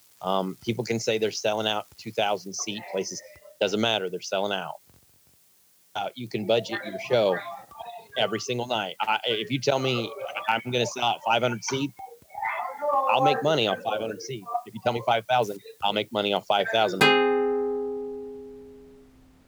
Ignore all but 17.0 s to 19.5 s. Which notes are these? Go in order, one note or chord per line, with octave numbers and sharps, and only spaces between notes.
C4 G#4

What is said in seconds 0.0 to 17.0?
Um, people can say they're selling out 2,000 seat places. Doesn't matter. They're selling out. Uh, you can budget your show every single night. I, if you tell me I'm going to sell out 500 seats, I'll make money on 500 seats. If you tell me 5,000, I'll make money on 5,000.